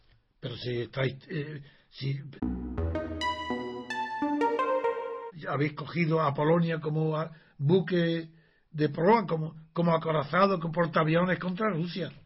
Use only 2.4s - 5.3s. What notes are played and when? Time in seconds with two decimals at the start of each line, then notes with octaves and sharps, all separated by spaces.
2.42 B1
2.78 E2
2.95 D#4
3.21 B5
3.50 B2
3.90 A5
4.22 D4
4.41 A#4
4.59 C5
4.84 A#4